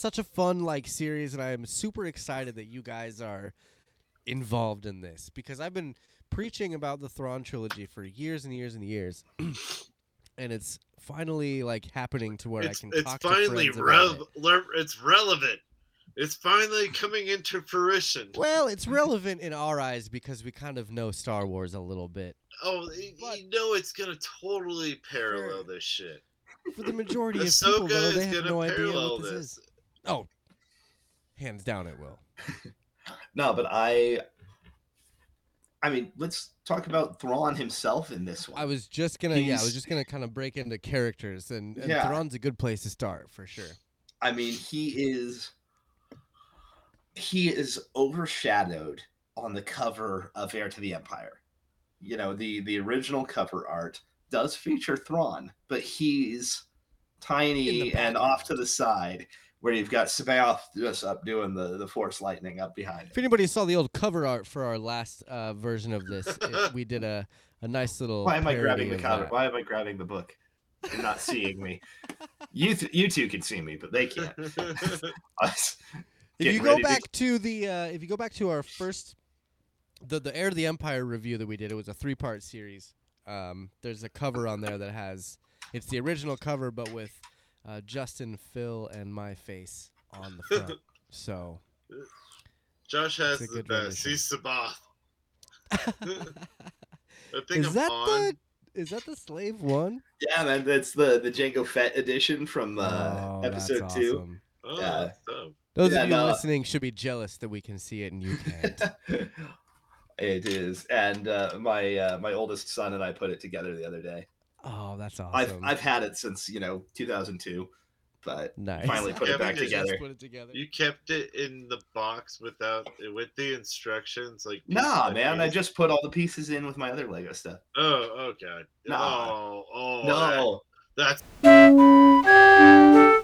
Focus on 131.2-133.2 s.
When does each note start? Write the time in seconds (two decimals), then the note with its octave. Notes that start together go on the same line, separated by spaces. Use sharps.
131.45 C#4 E5
131.79 B5
132.27 G4 G#6
132.58 D4
132.93 A4